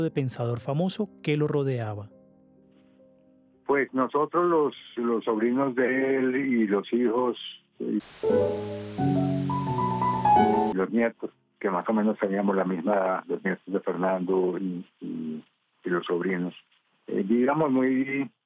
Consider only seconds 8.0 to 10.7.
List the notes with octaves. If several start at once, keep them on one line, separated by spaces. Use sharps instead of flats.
A4
G#2 G#3 B4
D5
D5
F#2 C#3 F#3 F#5
E5
B5
B2 F#3 A5
B5
A5
B5
A5
G#5
A2 G#3 F#5
A5